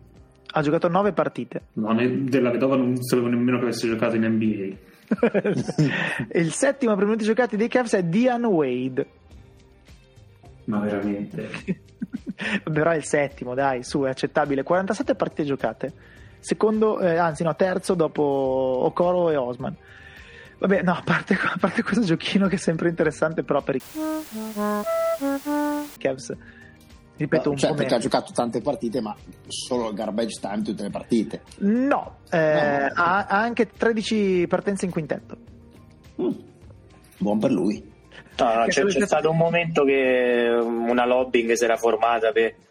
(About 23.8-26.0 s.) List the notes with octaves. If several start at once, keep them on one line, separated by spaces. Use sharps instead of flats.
D#4
A3
G#3
E5
C#4
D4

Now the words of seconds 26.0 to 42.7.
Cavs, ripeto, un cioè, po' perché ha meno. giocato tante partite, ma solo garbage time tutte le partite. No, eh, No. Ha, ha anche 13 partenze in quintetto. Mm. Buon per lui. No, no, c'è, c'è stato un momento che una lobbying si era formata per